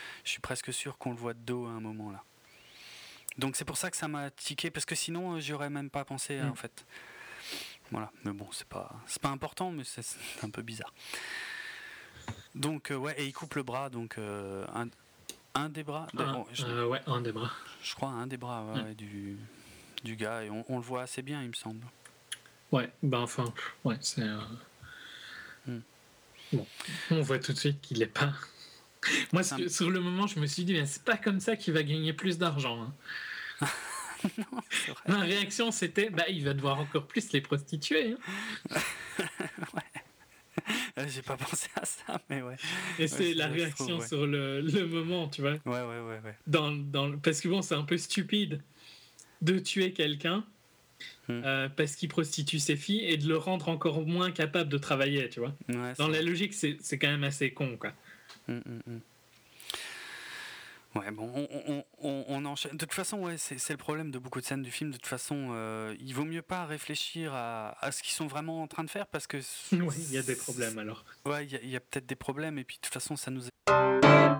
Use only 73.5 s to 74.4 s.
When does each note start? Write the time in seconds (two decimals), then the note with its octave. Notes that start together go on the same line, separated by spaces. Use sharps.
73.67 C3 G3 A5 C6 D#6
74.02 A2 D3 F3 G3 A3 C#4 E4 A4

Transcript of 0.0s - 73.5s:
suis presque sûr qu'on le voit de dos à un moment là. Donc c'est pour ça que ça m'a tiqué parce que sinon euh, j'y aurais même pas pensé hmm. en fait. Voilà, mais bon c'est pas c'est pas important mais c'est un peu bizarre. Donc euh, ouais et il coupe le bras donc un, un des bras je, euh, Ouais, un des bras. Je crois un des bras du, du gars, et on, le voit assez bien, il me semble. Ouais, ben enfin, ouais, c'est. Euh, hmm. Bon, on voit tout de suite qu'il est pas. Moi, sur le moment, je me suis dit, c'est pas comme ça qu'il va gagner plus d'argent. Hein. non, Ma réaction, c'était, bah, il va devoir encore plus les prostituer. Hein. J'ai pas pensé à ça, mais ouais. Et c'est la réaction sur le, le, moment, tu vois. Ouais, ouais, ouais. ouais. Dans, dans, parce que bon, c'est un peu stupide de tuer quelqu'un hmm. euh, parce qu'il prostitue ses filles et de le rendre encore moins capable de travailler, tu vois. dans la logique, c'est quand même assez con, quoi. Hmm, hmm, Ouais, bon, on, on, on, enchaîne. De toute façon, ouais, c'est le problème de beaucoup de scènes du film. De toute façon, euh, il vaut mieux pas réfléchir à, à ce qu'ils sont vraiment en train de faire parce que. Oui, il y a des problèmes alors. Ouais, il y a, a peut-être des problèmes et puis de toute façon, ça nous